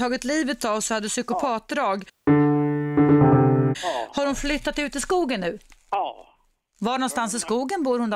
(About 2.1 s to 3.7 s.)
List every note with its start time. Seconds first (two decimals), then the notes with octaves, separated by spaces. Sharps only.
2.27 D3
2.97 D3
3.09 D3
3.21 C3
3.32 C3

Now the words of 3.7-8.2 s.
Ja. Har hon flyttat ut i skogen nu? Ja. Var någonstans i skogen bor hon då?